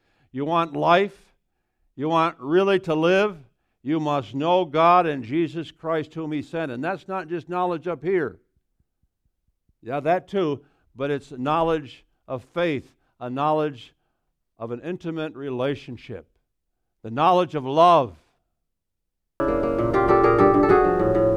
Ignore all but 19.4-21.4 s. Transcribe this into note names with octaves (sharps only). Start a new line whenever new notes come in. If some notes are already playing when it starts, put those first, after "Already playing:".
Already playing: C#3 D4 E4
A#3
A#3
A#2
A#2 F4 G4
A#2 G4 A4
A#2 G#4 A#4
G2 G4 A4
G2
A4
G2 F#4 G#4
F3
A2
A2